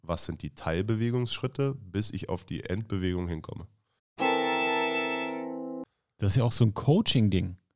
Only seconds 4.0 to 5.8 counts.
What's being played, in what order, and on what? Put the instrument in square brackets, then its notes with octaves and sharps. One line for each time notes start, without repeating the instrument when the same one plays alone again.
[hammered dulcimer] E3 C4 [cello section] A4 A#4 [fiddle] E5 A5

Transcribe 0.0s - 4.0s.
Was sind die Teilbewegungsschritte, bis ich auf die Endbewegung hinkomme?